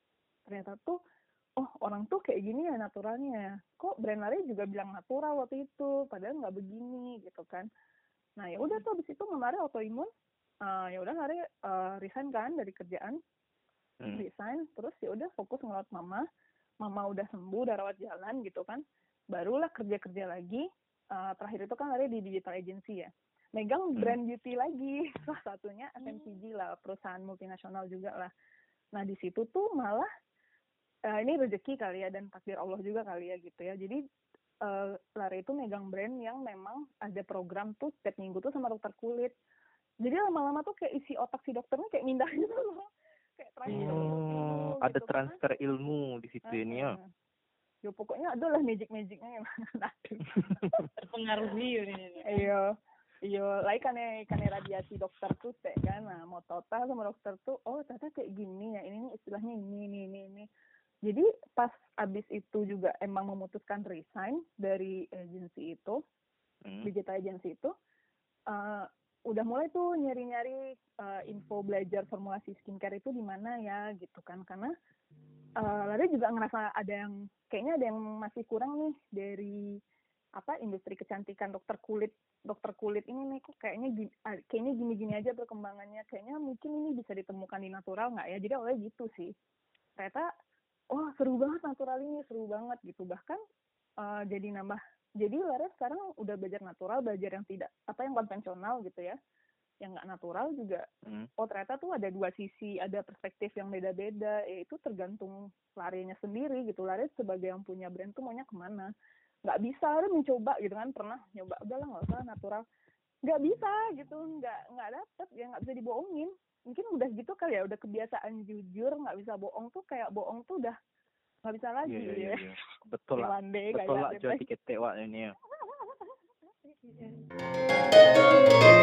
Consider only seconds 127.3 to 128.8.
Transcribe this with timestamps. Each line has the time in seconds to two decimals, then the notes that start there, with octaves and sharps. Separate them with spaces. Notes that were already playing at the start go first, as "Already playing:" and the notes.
Already playing: F2
127.39 C3
127.54 C4
127.69 F#3 F5 G#5
127.84 F2
127.92 D#5 F#5
128.00 C3
128.14 D#4 C#5 F5
128.31 C4
128.46 A#2 C#5
128.61 F3 C5 D#5